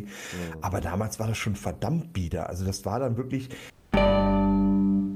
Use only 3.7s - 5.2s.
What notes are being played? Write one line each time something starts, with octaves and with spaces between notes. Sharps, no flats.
G1 G2 D5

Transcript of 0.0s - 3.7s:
Mhm. Aber damals war das schon verdammt bieder. Also das war dann wirklich